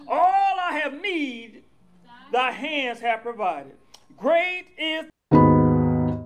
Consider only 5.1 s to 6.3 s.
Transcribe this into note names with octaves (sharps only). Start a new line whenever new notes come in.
D#2 G#2 B3 F#4 B5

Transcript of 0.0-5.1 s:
All I have need, thy hands have provided. Great is